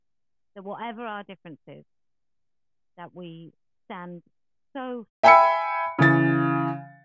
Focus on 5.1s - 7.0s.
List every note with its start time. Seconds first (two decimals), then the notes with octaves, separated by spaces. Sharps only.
5.23 E5 G5 G#5 B5 E6 C#7
5.99 C#3 E3 A6